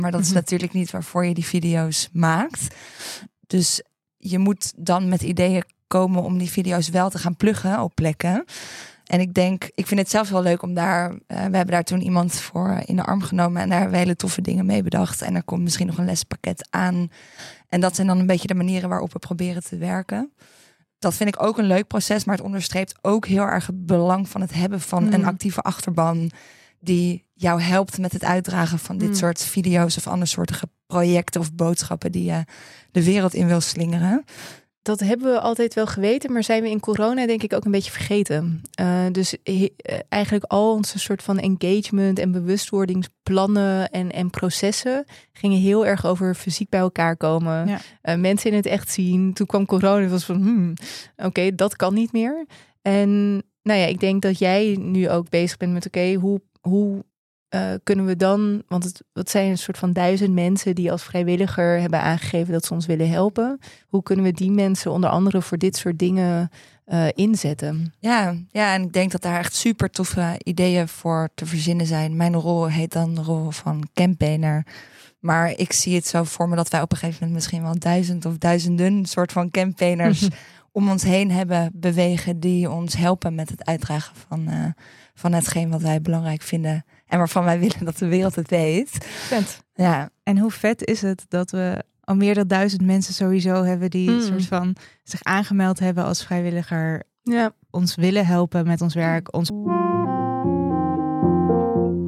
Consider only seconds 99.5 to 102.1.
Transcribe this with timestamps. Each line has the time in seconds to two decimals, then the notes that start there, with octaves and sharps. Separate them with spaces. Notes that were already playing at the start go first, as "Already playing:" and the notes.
Already playing: G#3
99.65 F#3 F4
99.92 A#2
100.05 C4
100.17 A#2
100.44 F2 C#4
100.70 D#3 C4
100.97 D#3 C4
101.23 F2
101.49 A#3
101.75 F2